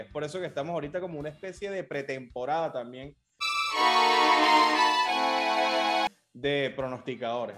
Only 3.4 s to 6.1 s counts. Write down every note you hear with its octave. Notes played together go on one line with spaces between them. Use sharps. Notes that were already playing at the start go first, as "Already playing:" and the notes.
Already playing: D6 E6
A#3 D#4 F#4 A4 B5 C#6
A#5 C6
A5 B5
A3 C4 E4 F#5 G#5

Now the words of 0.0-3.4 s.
Y es por eso que estamos ahorita como una especie de pretemporada también